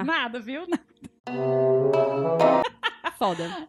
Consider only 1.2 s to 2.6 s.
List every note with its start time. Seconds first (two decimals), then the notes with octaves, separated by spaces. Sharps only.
1.27 C3 B3
1.78 C#3
1.93 E4
2.24 E3
2.40 E3 C4 D#4 F4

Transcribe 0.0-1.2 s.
nada, viu?